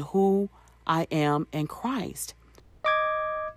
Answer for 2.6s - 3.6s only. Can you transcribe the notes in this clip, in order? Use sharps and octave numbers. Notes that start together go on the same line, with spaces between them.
D#5 D6 G#6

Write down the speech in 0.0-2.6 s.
who I am in Christ.